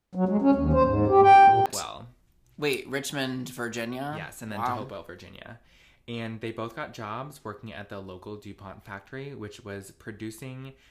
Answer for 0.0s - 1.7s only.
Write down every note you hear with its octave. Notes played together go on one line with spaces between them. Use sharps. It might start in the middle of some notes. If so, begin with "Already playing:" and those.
F#3
G#3
C#4
D#2
C5
G#2
G4
G5
A#2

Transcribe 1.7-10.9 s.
Hopewell. Wait, Richmond, Virginia? Yes, and then wow. to Hopewell, Virginia. And they both got jobs working at the local DuPont factory, which was producing